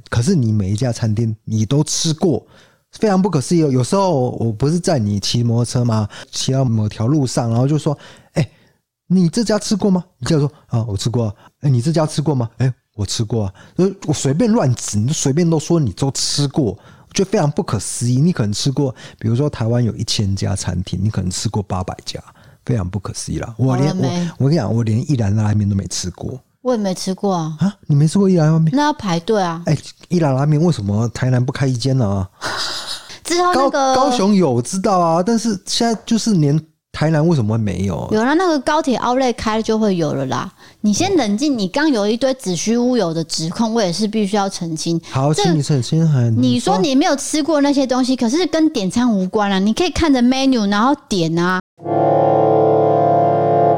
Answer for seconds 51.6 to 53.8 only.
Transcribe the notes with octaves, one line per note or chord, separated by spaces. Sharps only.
A2 D3 E3 F3